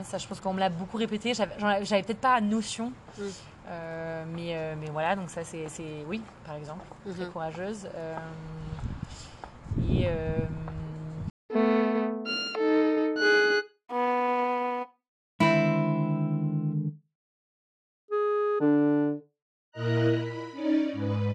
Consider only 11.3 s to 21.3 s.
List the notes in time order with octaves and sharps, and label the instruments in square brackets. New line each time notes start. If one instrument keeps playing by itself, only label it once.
[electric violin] A3 B3
F6
D#4 A4
G#4 F#6
[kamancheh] B3
[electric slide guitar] D3 D#3 G#3 [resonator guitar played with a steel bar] C4 E4
[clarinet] G#4
[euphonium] D3 [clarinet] D4
[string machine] A#2 E4 A#4 D#5 A#5 F#6
B5
C#4 D#4 D5
G#2 B4